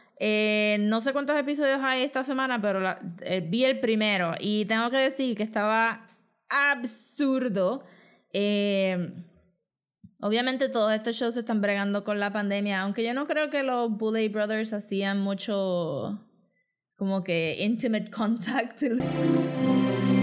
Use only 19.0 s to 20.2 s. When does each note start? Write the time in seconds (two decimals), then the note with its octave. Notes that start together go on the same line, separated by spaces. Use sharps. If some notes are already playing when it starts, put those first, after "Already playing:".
Already playing: D3 F3 C4 E4
19.51 B2 G3 C4 C6